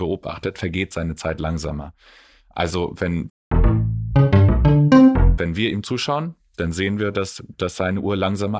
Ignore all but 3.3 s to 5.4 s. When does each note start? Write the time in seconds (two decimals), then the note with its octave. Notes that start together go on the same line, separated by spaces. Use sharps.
3.51 E1
3.64 A1
4.16 C#3
4.33 G2
4.49 A#1
4.65 D3
4.92 C4
5.15 F1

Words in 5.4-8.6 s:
wenn wir ihm zuschauen, dann sehen wir, dass, dass seine Uhr langsamer